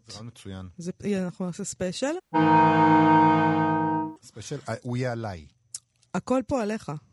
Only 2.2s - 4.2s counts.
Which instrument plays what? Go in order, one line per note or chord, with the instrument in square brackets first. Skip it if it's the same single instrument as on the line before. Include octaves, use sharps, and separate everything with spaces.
[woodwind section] G#2 D#3 E3 A3 D#4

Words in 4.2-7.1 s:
ספיישל, הוא יהיה עליי. הכל פה עליך,